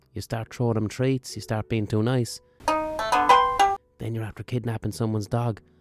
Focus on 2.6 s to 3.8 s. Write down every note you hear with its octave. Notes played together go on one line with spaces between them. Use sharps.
D#4
A3
D3 B3
B4 G5 C6
G4